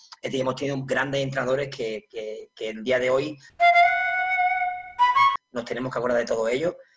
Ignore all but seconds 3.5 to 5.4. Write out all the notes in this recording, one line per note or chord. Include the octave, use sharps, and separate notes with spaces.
F5
F5
F#5
B5
C#6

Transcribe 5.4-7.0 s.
nos tenemos que acordar de todos ellos